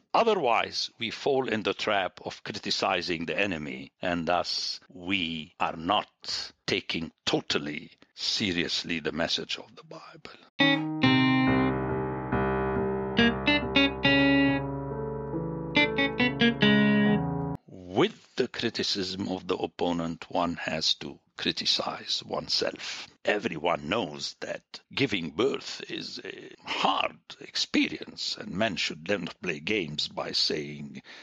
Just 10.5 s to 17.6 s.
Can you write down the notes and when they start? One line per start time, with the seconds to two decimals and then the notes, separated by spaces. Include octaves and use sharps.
10.60 D#3 C#4
11.03 C3 C4
11.47 C2
11.89 C2
12.32 C2
12.76 C2
13.18 C2 A#3
13.47 D4
13.62 C2
13.76 C#4
14.05 C#3 C#4
14.48 C#3
14.91 A3
15.33 E3
15.76 A3 D4
15.98 C#4
16.19 C#3 B3
16.41 A#3
16.62 C#3 G#3
17.05 E2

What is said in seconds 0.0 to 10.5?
Otherwise, we fall in the trap of criticizing the enemy, and thus we are not taking totally seriously the message of the Bible.